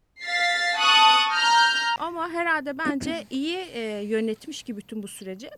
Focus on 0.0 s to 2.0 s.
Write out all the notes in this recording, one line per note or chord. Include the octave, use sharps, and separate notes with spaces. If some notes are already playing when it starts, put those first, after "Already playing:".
F5 A6 B6 C7
A5 C#6 D#6 F#6
A#5 F6 G6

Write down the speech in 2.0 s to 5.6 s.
Ama herhalde bence iyi e, yönetmiş ki bütün bu süreci.